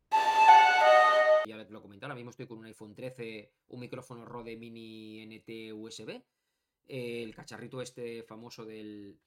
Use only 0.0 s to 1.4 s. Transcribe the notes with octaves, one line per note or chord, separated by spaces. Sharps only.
A5
F#5
D#5